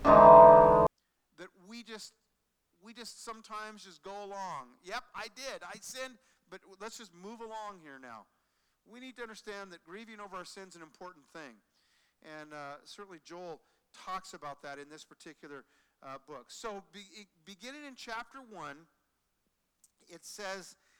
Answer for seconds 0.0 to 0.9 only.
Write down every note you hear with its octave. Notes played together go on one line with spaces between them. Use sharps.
D3 E3 G#3 D#4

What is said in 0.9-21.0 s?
That we just we just sometimes just go along. Yep, I did. I sinned, but let's just move along here now. We need to understand that grieving over our sin is an important thing. And uh, certainly Joel talks about that in this particular uh, book. So, be, beginning in chapter 1, it says